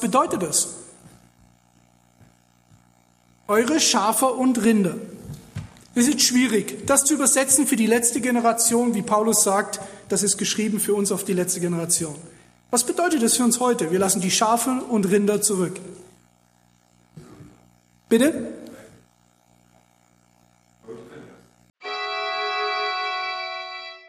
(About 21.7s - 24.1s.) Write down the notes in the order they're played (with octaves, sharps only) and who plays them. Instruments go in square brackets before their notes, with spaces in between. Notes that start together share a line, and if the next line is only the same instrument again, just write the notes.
[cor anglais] F#4 [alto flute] G#4 [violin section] E5 D7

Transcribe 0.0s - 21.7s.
bedeutet das? Eure Schafe und Rinder. Es ist schwierig, das zu übersetzen für die letzte Generation, wie Paulus sagt, das ist geschrieben für uns auf die letzte Generation. Was bedeutet das für uns heute? Wir lassen die Schafe und Rinder zurück. Bitte?